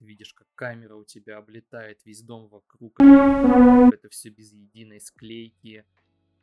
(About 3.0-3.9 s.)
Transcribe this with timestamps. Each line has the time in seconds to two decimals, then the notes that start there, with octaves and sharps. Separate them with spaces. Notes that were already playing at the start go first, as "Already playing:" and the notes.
Already playing: C#4
3.44 B3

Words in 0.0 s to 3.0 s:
видишь, как камера у тебя облетает весь дом вокруг,